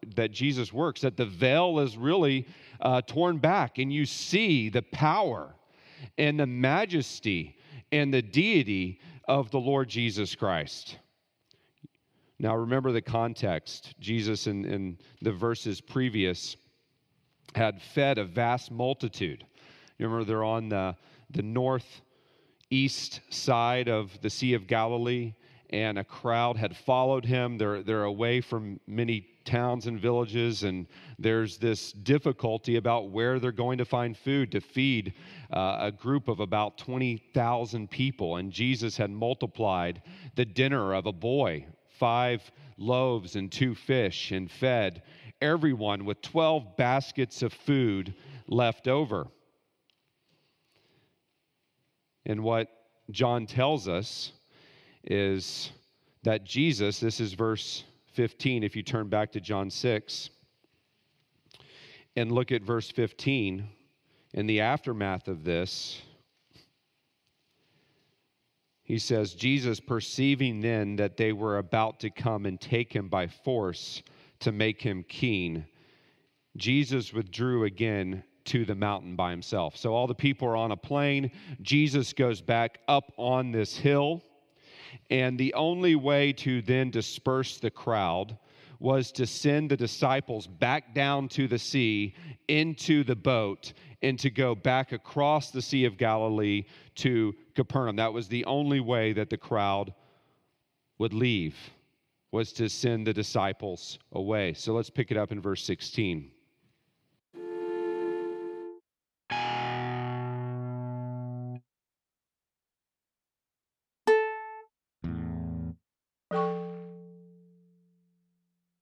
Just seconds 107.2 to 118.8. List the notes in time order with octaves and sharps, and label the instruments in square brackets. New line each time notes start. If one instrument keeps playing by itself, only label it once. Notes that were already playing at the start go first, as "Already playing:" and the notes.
[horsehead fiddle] F4 A4
[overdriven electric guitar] B2 G#5
[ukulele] A4
[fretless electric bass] E2 A2
[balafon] F3 A4 G5 C#6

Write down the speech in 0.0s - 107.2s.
that Jesus works, that the veil is really uh, torn back, and you see the power and the majesty and the deity of the Lord Jesus Christ. Now, remember the context. Jesus, in, in the verses previous, had fed a vast multitude. You remember they're on the, the northeast side of the Sea of Galilee, and a crowd had followed him. They're, they're away from many towns and villages, and there's this difficulty about where they're going to find food to feed uh, a group of about 20,000 people. And Jesus had multiplied the dinner of a boy, five loaves and two fish, and fed everyone with 12 baskets of food left over. And what John tells us is that Jesus, this is verse 15, if you turn back to John 6 and look at verse 15, in the aftermath of this, he says, Jesus, perceiving then that they were about to come and take him by force, to make him keen, Jesus withdrew again to the mountain by himself. So all the people are on a plain. Jesus goes back up on this hill. And the only way to then disperse the crowd was to send the disciples back down to the sea into the boat and to go back across the Sea of Galilee to Capernaum. That was the only way that the crowd would leave was to send the disciples away. So let's pick it up in verse 16.